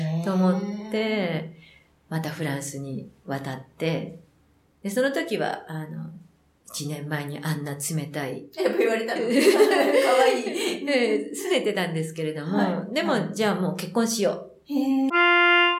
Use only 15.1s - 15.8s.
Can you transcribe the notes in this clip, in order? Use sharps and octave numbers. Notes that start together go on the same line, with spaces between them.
F4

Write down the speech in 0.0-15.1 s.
と思って、またフランスに渡って、で、その時は、あの、一年前にあんな冷たい、やっぱ言われたの？かわいい。ね、拗ねてたんですけれども、はいでも、はいじゃあもう結婚しよう。